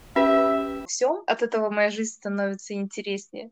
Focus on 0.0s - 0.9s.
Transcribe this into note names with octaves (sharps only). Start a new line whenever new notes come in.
C#4 G4 B4 E5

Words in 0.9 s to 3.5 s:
всем. От этого моя жизнь становится интереснее,